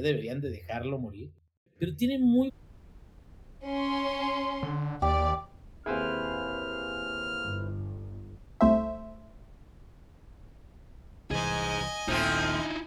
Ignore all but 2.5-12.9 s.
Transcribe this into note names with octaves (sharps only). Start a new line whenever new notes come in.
C#4 C6
D3
D#2 G4 D5
D#2 C4 E4 G#4 B4 C5 F6
G1
C2 A3 C5 E5
C2 E3 G#4 C5 D#5 G#5
D#1 A#1 D#2 F3 A3 C4 D#4 E4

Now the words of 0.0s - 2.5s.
deberían de dejarlo morir. Pero tiene muy